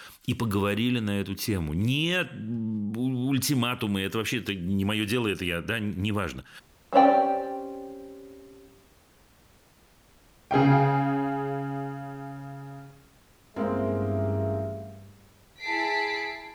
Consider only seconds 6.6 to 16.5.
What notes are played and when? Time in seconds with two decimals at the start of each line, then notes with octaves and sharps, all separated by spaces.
6.93 C4 C#4 G4 D5 G5
10.51 C#3 G#4 F5 G5
13.56 A1 G2 G#3 A#3 C4 G#4 E5
15.60 E4 G#4 A5 B6 C7 D7